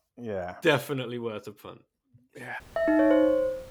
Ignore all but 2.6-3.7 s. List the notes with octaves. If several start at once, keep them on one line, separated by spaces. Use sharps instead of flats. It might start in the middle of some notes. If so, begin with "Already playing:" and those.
E5
D#4
C#5
C5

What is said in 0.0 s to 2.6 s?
Yeah. definitely worth a punt. Yeah.